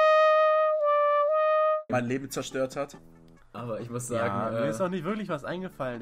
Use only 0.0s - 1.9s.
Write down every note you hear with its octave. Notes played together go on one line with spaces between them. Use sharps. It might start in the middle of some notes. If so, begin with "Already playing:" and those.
Already playing: D#5
D5
D#5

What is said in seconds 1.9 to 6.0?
mein Leben zerstört hat. aber ich muss Ja, sagen, mir äh, ist auch nicht wirklich was eingefallen.